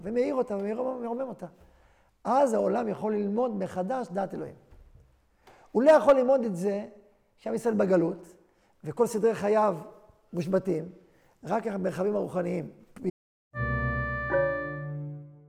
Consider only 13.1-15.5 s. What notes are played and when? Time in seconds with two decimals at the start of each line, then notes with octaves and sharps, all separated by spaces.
13.56 C2 B2 A#3 D5
14.30 D3 D4 F4 C#5